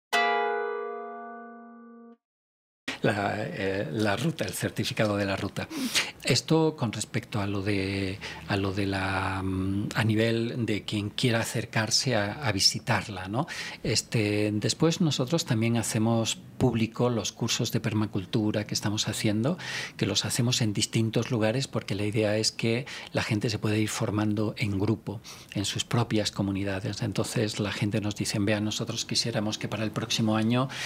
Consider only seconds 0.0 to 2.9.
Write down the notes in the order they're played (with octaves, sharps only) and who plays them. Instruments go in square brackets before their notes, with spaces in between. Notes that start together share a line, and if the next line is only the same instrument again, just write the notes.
[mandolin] A#3 G#4 B4 B5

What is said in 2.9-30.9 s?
eh, la, ruta, el certificado de la ruta. Esto con respecto a lo de, a lo de la, mm, a nivel de quien quiera acercarse a, visitarla. ¿no? Este, después nosotros también hacemos público los cursos de permacultura que estamos haciendo, que los hacemos en distintos lugares porque la idea es que la gente se puede ir formando en grupo, en sus propias comunidades. Entonces la gente nos dice, vean, nosotros quisiéramos que para el próximo año